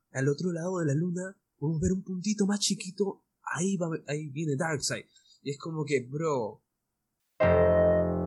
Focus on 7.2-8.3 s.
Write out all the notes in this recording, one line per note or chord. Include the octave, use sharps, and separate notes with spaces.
F1 G4 C5 D#5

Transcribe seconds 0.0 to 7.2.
Al otro lado de la luna podemos ver un puntito más chiquito. Ahí, va, ahí viene Darkseid. Y es como que, bro,